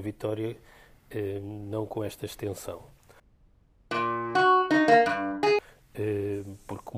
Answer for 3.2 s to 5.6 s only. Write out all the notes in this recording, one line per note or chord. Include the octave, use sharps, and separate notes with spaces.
A#2
F#4
D#4
A#3
G2
G#4